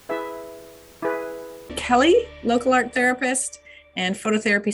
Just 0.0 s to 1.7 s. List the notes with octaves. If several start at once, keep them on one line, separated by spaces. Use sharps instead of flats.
E4 G#4 B4 E5
E4 G#4 B4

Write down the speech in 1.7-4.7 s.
Kelly, local art therapist and phototherapy